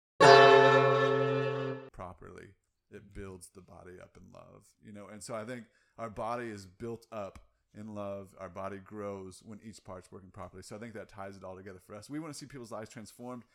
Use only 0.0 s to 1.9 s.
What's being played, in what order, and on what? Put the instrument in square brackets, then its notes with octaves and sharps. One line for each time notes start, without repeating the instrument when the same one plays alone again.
[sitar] C3 A4 C#5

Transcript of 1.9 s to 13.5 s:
properly, it builds the body up in love. You know, and so I think our body is built up in love. Our body grows when each part's working properly. So I think that ties it all together for us. We want to see people's lives transformed.